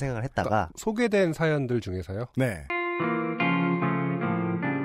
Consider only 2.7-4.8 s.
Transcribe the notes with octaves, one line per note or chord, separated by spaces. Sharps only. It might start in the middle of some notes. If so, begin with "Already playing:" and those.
Already playing: F4
E3 G3 A#3
C#3 F3 C#4 F4
C#3 F3 A3 C#4
A2 F3 A#3
C#3 G3 D4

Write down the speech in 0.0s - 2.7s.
생각을 했다가 소개된 사연들 중에서요. 네.